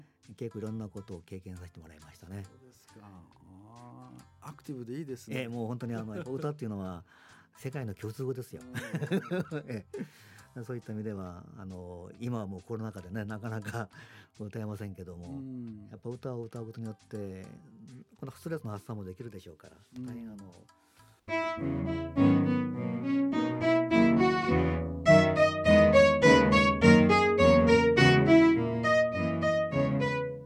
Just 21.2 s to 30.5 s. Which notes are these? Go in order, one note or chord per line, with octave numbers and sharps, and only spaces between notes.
E4
E2 C#3 F#3
E4
G#2 D#3 F#3 B3 C#4
B3
B2 F#3 A#3
C#4
B2 A#3 D#4
E4
D#2 C#3 F#3 A#3 E4
F#4
E2 C#3 E3 B3
F#2 D#3 F#3 E5
D#5
E2 D#3 G#3 B3 D#5
C#5
D#2 C#3 G#3 B4
C#5
F#2 D#3 A#3 A#4
G#4
E2 C#3 F#3 A#3 C#5
A#4
E2 C#3 G#3 F#4
E4
A#2 A#3
D#5
F#2 E3 A#3 D#5
D#5
E2 C#3 G#3 C#5
B4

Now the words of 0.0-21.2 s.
結構いろんなことを経験させてもらいましたね。そうですか。あアクティブでいいですね。えもう本当にあの 歌っていうのは世界の共通語ですよ。えそういった意味ではあの今はもうコロナ禍でねなかなか歌えませんけども、やっぱ歌を歌うことによってこのストレスの発散もできるでしょうから大変あの、